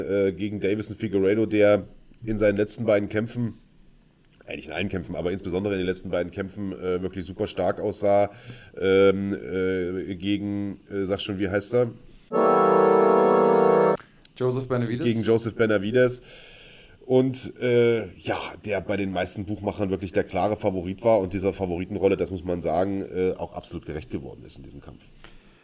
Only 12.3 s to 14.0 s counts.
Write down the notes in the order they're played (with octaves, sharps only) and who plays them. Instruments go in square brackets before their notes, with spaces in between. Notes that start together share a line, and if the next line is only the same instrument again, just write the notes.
[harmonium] E3 G3 A#3 B3 A4 C#5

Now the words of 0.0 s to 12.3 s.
Äh, gegen Davison Figueredo, der in seinen letzten beiden Kämpfen eigentlich in allen Kämpfen, aber insbesondere in den letzten beiden Kämpfen äh, wirklich super stark aussah. Ähm, äh, gegen, äh, sag schon, wie heißt er?